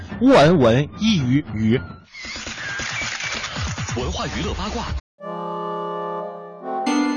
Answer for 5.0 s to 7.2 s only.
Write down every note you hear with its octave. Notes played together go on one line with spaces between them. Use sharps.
F3 G#3 D5
A3 C4 F#4
B3 D4 A#4 C7